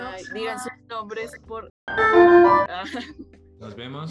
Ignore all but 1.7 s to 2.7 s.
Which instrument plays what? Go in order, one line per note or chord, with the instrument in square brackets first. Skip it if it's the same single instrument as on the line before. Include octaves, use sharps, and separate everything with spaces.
[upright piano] G6
[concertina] A4 [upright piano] A6
[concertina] F4 [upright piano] A6
[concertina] F4 [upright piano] G6
[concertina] D5 [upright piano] B5